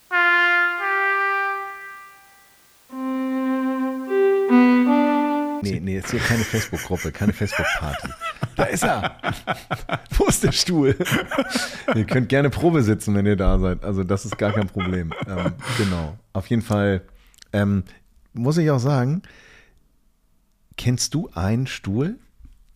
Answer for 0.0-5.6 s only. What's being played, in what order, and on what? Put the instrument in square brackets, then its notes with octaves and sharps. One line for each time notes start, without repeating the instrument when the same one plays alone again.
[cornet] F4
G4
[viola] C4
G4
B3
D4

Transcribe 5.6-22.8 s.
Nee, nee, nee, nee, jetzt hier keine Facebook-Gruppe, keine Facebook-Party. Da ist er. Wo ist der Stuhl? Ihr könnt gerne Probe sitzen, wenn ihr da seid. Also das ist gar kein Problem. Ähm, genau. Auf jeden Fall ähm, muss ich auch sagen, kennst du einen Stuhl,